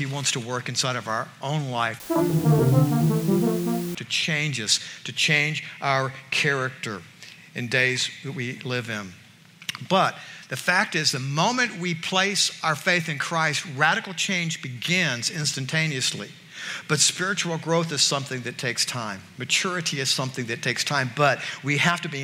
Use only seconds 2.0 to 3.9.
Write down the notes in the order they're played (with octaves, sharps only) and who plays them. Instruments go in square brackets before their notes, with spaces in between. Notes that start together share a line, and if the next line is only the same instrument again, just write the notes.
[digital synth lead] E4
[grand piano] F3 [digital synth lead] D4
[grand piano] E3
D3
[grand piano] E3 [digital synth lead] A#3
[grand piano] D3 [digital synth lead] A3
[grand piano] C3 [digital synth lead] A#3
[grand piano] D3 [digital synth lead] C4
[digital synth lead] A#3
[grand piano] E3
[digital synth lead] A3
[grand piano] F3 [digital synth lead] G3
[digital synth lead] A#3
A3
A#3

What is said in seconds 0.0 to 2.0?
wants to work inside of our own life